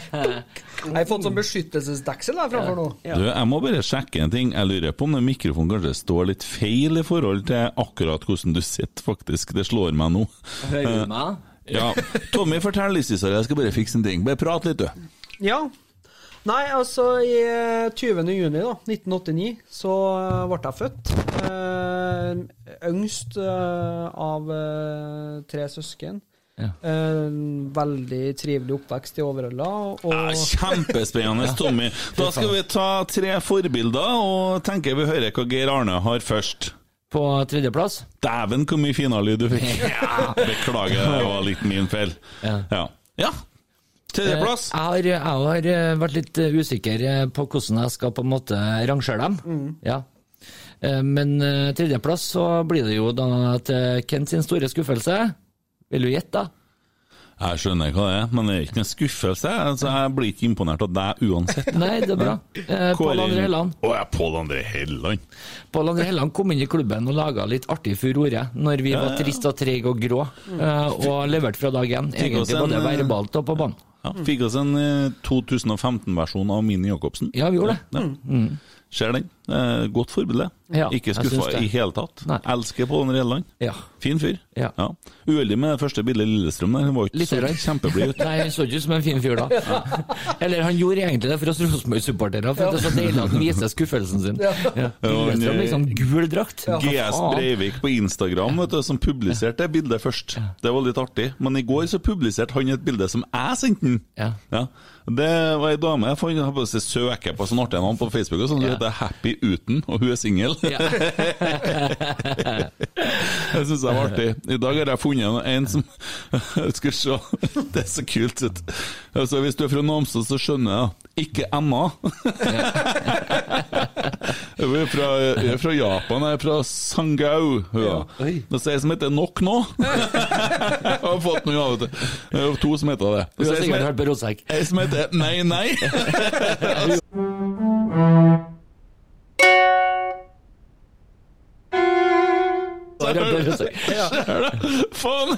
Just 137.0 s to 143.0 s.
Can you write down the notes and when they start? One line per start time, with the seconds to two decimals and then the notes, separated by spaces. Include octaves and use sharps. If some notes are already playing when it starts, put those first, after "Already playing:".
137.14 G3
137.57 A3
137.89 E3
139.39 F#4 C#5
141.73 F4 F#4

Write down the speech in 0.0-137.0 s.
Jeg har fått sånn beskyttelsesdeksel her framfor nå. Du, jeg må bare sjekke en ting. Jeg lurer på om den mikrofonen kanskje står litt feil i forhold til akkurat hvordan du sitter, faktisk. Det slår meg nå. Hører du meg? Ja. Tommy, fortell litt Jeg skal bare fikse en ting. Bare prat litt, du. Ja. Nei, altså i eh, 20. juni da, 1989 så eh, ble jeg født. Eh, yngst eh, av eh, tre søsken. Ja. Eh, veldig trivelig oppvekst i Overhalla. Og Ja, kjempespennende, Tommy. Da skal vi ta tre forbilder, og tenker vi hører hva Geir Arne har først. På tredjeplass? Dæven, hvor mye finalyd du fikk. Beklager, det var litt min feil. Ja. Ja. Ja. Tredjeplass. Eh, Jeg har, jeg har eh, vært litt eh, usikker på hvordan jeg skal på en måte rangere dem. Ja. Eh, Men tredjeplass så blir det jo da til Kent sin store skuffelse. Vil du gjette, da? Jeg skjønner hva det er, men det er ikke noen skuffelse. Altså, jeg blir ikke imponert av deg uansett. Nei, det er bra. Eh, Pål André Helland. Å ja, Pål André Helland. Pål André Helland kom inn i klubben og laga litt artig furore når vi var trist og treige og grå, eh, og leverte fra dag én. Egentlig både verbalt og på banen. Ja, fikk oss en eh, 2015-versjon av Mini Jacobsen. Ja, vi gjorde det. Ja. Ser den. Eh, godt forbilde. Ja, ikke skuffa i hele tatt. Nei. Elsker Pål André Helleland. Ja. Fin fyr. Ja. Uheldig med det første bildet Lillestrøm der. han var ikke så kjempeblid ut. Nei, han så ikke ut som en fin fyr da. Eller han gjorde egentlig det for oss Rosenborg-supportere, for det er så deilig at han viser skuffelsen sin. Ja. Lillestrøm liksom gul drakt. GS Breivik på Instagram vet du, som publiserte det bildet først. Det var litt artig. Men i går så publiserte han et bilde som jeg sendte han. Ja. Det var ei dame jeg fant, jeg søker på sånn artig navn på Facebook, og sånn, Ja. heter Happy Uten, og hun er singel. Ja. Jeg syns det var artig. I dag har jeg funnet en som Skal se, det er så kult. Altså, hvis du er fra Namsos, så skjønner jeg. Ikke Emma. Hun er fra, jeg er fra Japan, jeg er fra Sangau. Ja. Det er ei som heter Nok Nå. Jeg har fått noe av det. Det er to som heter det. Du har sikkert hørt på Rotsekk. Ei som heter Nei Nei. Du